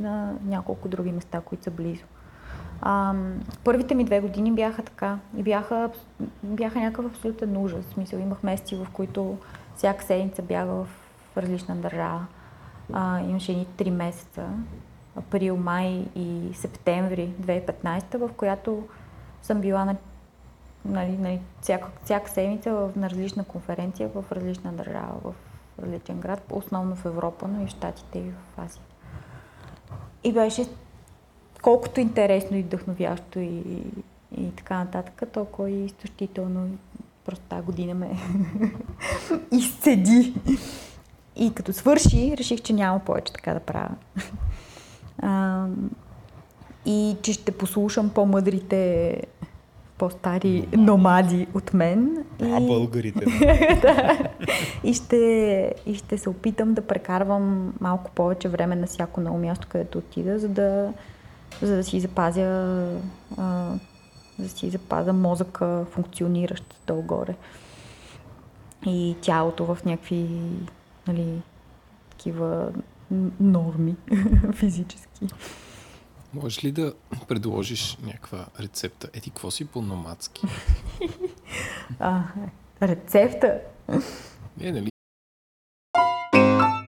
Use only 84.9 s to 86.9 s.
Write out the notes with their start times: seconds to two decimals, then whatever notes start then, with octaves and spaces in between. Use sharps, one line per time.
85.95 F5 B5
86.33 G#2 C4 C5 C#7 D#7 E7
86.59 A5 E6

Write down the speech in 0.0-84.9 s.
на няколко други места, които са близо. А, първите ми две години бяха така и бяха, бяха някакъв абсолютен ужас. В смисъл, имах месеци, в които всяка седмица бях в различна държава. А, имаше едни три месеца, април, май и септември 2015, в която съм била на нали, нали, всяка, всяка седмица в, на различна конференция в различна държава, в различен град, основно в Европа, но и в Штатите и в Азия. И беше колкото интересно и вдъхновящо и, и така нататък, толкова и изтощително. И просто тази година ме изцеди. И като свърши, реших, че няма повече така да правя. А, и че ще послушам по-мъдрите, по-стари номади от мен. А, българите. да. И ще, и ще се опитам да прекарвам малко повече време на всяко ново място, където отида, за да, за да си запазя а, да си запазя мозъка функциониращ долу-горе. И тялото в някакви нали, такива норми физически. Можеш ли да предложиш някаква рецепта? Ети, какво си по-номадски? а, рецепта? Не, нали